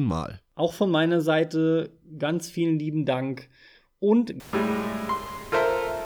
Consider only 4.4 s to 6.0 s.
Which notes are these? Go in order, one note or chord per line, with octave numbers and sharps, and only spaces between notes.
A2 G3 G#3
C6
F4 A4 A#4 C5 E5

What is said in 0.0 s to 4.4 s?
Mal. Auch von meiner Seite ganz vielen lieben Dank und